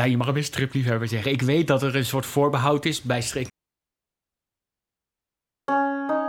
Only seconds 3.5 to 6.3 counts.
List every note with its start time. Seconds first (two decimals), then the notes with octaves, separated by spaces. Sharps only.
5.68 C#4
6.09 D#4